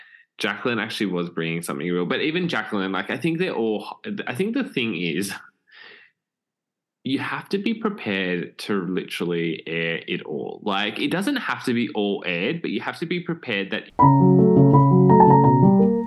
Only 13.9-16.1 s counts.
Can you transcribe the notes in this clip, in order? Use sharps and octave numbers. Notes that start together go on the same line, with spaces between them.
B5
C#3 A#5
F#3
A3
C#3
C#3 B5
F#3
A3 A#5
A5
C#3 A#5
B2 A#5
G3
A#3